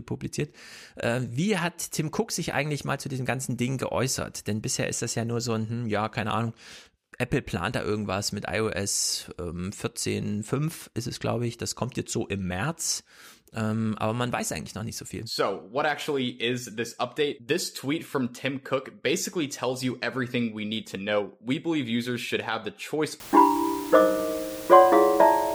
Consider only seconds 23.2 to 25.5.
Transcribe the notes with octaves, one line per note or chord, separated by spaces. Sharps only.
D4 E4 G4 A#5 B5
D#4 A#4 C5 D#5 D6 D#6
F4 A4 C#5 D5 F#5 C6
E4 G#4 F5 D#6
D5 E5 A5 A#5